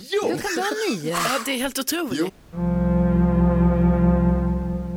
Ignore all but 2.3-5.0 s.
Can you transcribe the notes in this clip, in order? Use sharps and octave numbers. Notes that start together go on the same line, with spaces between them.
C2 F3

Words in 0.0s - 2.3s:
Hur kan du ha nio? Ja, det är helt otroligt. Jo.